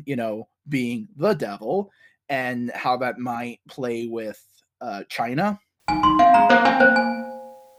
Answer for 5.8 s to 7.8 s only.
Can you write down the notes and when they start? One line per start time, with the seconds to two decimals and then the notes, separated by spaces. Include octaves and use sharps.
5.88 D#4 G#5
6.03 D#4 C6
6.19 C4 F5
6.34 G#3 A#5
6.49 A#3 C5
6.65 C4 G#5
6.80 A#3 C5
6.96 G#5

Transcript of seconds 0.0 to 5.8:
You know, being the devil and how that might play with uh, China